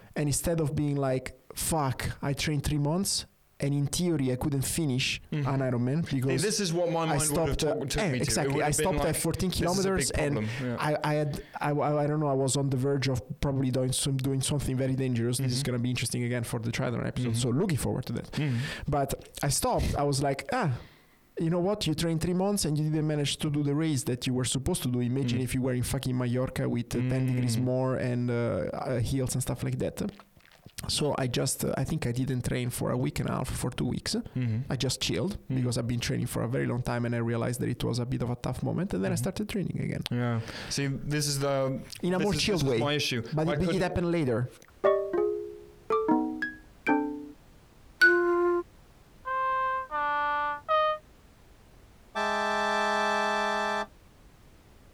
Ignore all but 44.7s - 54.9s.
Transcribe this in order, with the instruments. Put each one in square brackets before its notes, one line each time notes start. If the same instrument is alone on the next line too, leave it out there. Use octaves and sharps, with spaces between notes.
[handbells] G4 D5 D#5 C#6
F4 G#4
A4 D6
B3 D#4
G#6
C4 D4 A4 G6 D7
[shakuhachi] F4 [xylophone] F#6
[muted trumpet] C5
D4
D#5
[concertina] G#3 E5 G5 A5 D6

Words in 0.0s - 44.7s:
instead of being like, "Fuck," I trained three months, and in theory I couldn't finish Mhm. an Ironman because this is what my I mind would have stopped. Uh, took, took eh, me exactly, I stopped like, at 14 this is a kilometers, and. Yeah. I, I had I, I I don't know I was on the verge of probably doing some doing something very dangerous. This is Mhm. gonna be interesting again for the triathlon episode. Mhm. So looking forward to that. Mhm. But I stopped. I was like, ah, you know what? You trained three months and you didn't manage to do the race that you were supposed to do. Imagine Mm. if you were in fucking Mallorca with uh, 10 degrees Mm. more and uh, uh, heels and stuff like that. So I just, uh, I think I didn't train for a week and a half, for two weeks. Mhm. I just chilled Mm. because I've been training for a very long time and I realized that it was a bit of a tough moment. And then I Mhm. started training again Yeah. See, this is the in a more is, chilled way. my issue. But I it, it happened later.